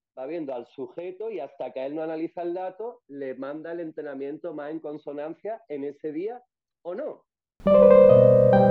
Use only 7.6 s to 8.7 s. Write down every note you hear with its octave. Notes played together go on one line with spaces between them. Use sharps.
G3 D5
C5
B4
C5
B2 D#5
G3 G5